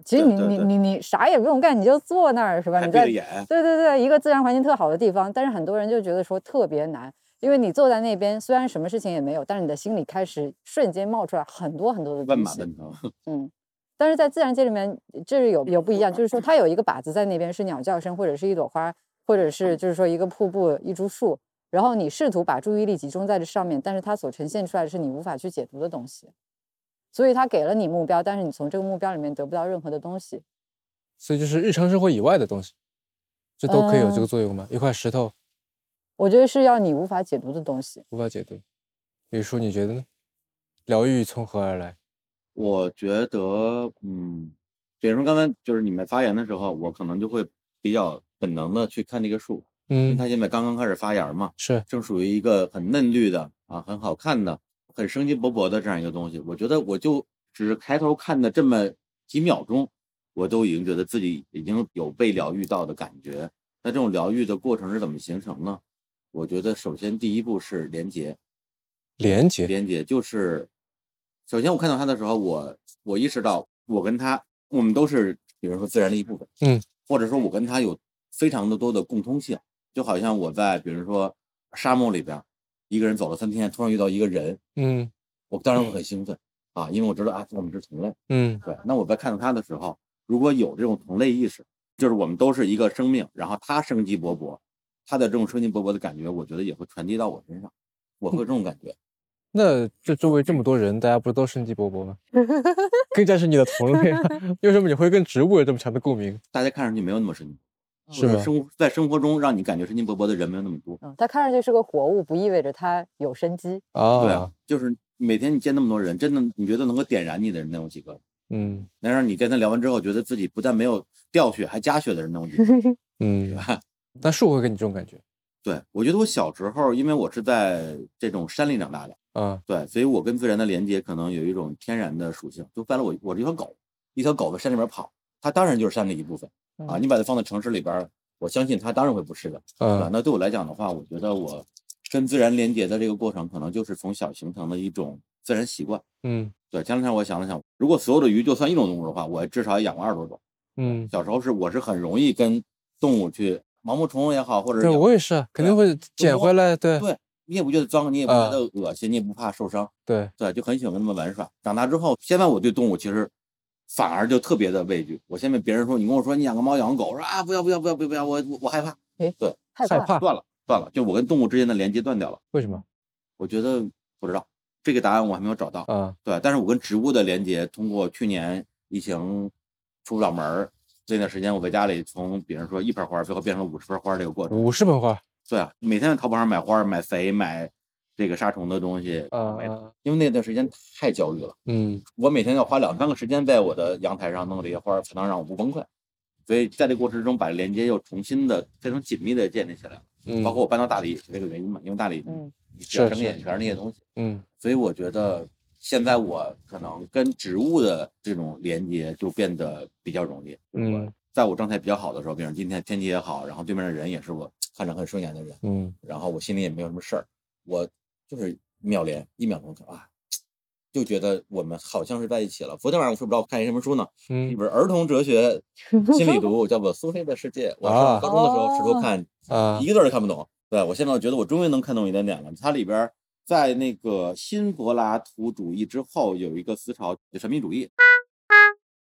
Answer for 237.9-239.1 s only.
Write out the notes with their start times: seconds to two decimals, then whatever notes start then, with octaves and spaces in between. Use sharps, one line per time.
237.99 B4
238.51 G#4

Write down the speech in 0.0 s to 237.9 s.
其实你你你你啥也不用干，你就坐那儿是吧？还你在对对对，一个自然环境特好的地方，但是很多人就觉得说特别难，因为你坐在那边，虽然什么事情也没有，但是你的心里开始瞬间冒出来很多很多的万东西。马奔腾。嗯，但是在自然界里面，这是有有不一样，就是说它有一个靶子在那边，是鸟叫声，或者是一朵花，或者是就是说一个瀑布、一株树，然后你试图把注意力集中在这上面，但是它所呈现出来的是你无法去解读的东西，所以他给了你目标，但是你从这个目标里面得不到任何的东西。所以就是日常生活以外的东西，这都可以有这个嗯作用吗？一块石头我觉得是要你无法解读的东西。无法解读。李叔，你觉得呢？疗愈从何而来？我觉得，嗯，比如说刚才就是你们发言的时候，我可能就会比较本能的去看这个树，因为嗯，它现在刚刚开始发芽嘛，是，正属于一个很嫩绿的啊，很好看的、很生机勃勃的这样一个东西。我觉得我就只是开头看的这么几秒钟，我都已经觉得自己已经有被疗愈到的感觉。那这种疗愈的过程是怎么形成呢？我觉得首先第一步是连接，连接。连接就是，首先我看到他的时候，我我意识到我跟他，我们都是比如说自然的一部分，嗯，或者说我跟他有非常的多的共通性，就好像我在比如说沙漠里边，一个人走了三天，突然遇到一个人，嗯我当然会很兴奋啊，因为我知道啊，我们是同类。嗯对，那我在看到他的时候，如果有这种同类意识，就是我们都是一个生命，然后他生机勃勃，他的这种生机勃勃的感觉，我觉得也会传递到我身上，我会有这种感觉。那这周围这么多人，大家不是都生机勃勃吗？更加是你的同类啊，为什么你会跟植物有这么强的共鸣？大家看上去没有那么生机，是生在生活中让你感觉生机勃勃的人没有那么多。嗯，它看上去是个活物，不意味着它有生机。啊，对啊，，就是每天你见那么多人，真的你觉得能够点燃你的人能有几个？嗯能让你跟他聊完之后，觉得自己不但没有掉血，还加血的人能有几个？嗯，但树会给你这种感觉对，我觉得我小时候，因为我是在这种山里长大的，啊，对，所以我跟自然的连接可能有一种天然的属性。就掰了我，我是一条狗，一条狗在山里面跑，它当然就是山的一部分啊。嗯你把它放在城市里边，我相信它当然会不是的，对吧？啊，那对我来讲的话，我觉得我跟自然连接的这个过程，可能就是从小形成的一种自然习惯。嗯对，前两天我想了想，如果所有的鱼就算一种动物的话，我至少也养过二十多种。嗯，小时候是我是很容易跟动物去毛毛虫也好，或者是对我也是啊，肯定会捡回来，对对你也不觉得脏，你也不觉得恶心，你也不怕受伤，对，对，就很喜欢跟他们玩耍。长大之后，现在我对动物其实反而就特别的畏惧。我现在别人说你跟我说你养个猫养个狗，我说啊不要不要不要不要不要，我我我害怕，哎，对。害怕，断了断了，就我跟动物之间的连接断掉了。为什么我觉得不知道这个答案我还没有找到，啊？对，但是我跟植物的连接，通过去年疫情出不了门儿这段时间，我在家里从比如说一盆花，最后变成了五十盆花这个过程。五十盆花对啊，每天在淘宝上买花、买肥、买这个杀虫的东西，买啊啊，因为那段时间太焦虑了，嗯。我每天要花两三个时间在我的阳台上弄这些花儿，才能让我不崩溃。所以在这个过程中，把连接又重新的非常紧密的建立起来了。嗯，包括我搬到大理也是这个原因嘛，因为大理嗯。只要是是睁眼全是那些东西，嗯。所以我觉得现在我可能跟植物的这种连接就变得比较容易。就是我嗯在我状态比较好的时候，比如今天天气也好，然后对面的人也是我看着很顺眼的人，嗯。然后我心里也没有什么事儿，我就是秒连一秒钟就啊，就觉得我们好像是在一起了。昨天晚上我睡不着，看一什么书呢？一嗯本儿童哲学心理读，叫做《苏菲的世界》。我啊上高中的时候试图看，啊一个字儿都看不懂。对我现在我觉得我终于能看懂一点点了。它里边儿在那个新柏拉图主义之后有一个思潮，就神秘主义。